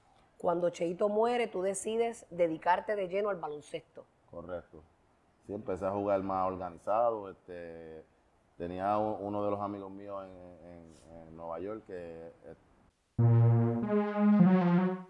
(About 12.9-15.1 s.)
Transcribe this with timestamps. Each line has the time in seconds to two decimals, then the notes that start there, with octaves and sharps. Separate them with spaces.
13.19 A#2
13.83 G#3
14.40 F3
14.46 F#3
14.61 F3
14.78 F#3